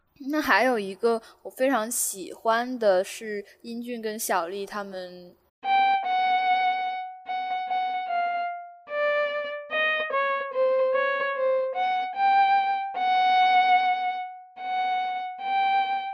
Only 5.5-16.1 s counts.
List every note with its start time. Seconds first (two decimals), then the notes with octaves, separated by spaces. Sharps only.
5.65 G5
6.05 F#5
7.27 F#5
7.68 F#5
8.09 F5
8.90 D5
9.72 D#5
10.13 C#5
10.52 C5
10.94 C#5
11.35 C5
11.75 F#5
12.15 G5
12.97 F#5
14.60 F#5
15.42 G5